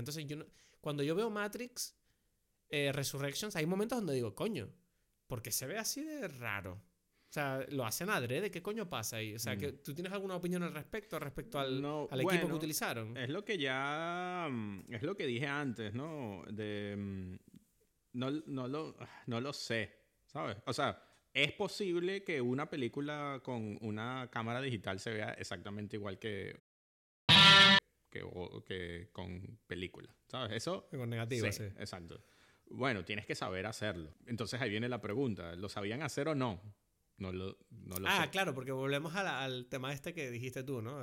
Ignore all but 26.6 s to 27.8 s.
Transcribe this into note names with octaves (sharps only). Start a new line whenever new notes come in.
E3
G3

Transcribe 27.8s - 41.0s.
que que, con película, ¿sabes? Eso... Con negativa, sí, Exacto. Bueno, tienes que saber hacerlo. Entonces ahí viene la pregunta, ¿lo sabían hacer o no? No lo, no lo ah, claro, porque volvemos al tema este que dijiste tú, ¿no?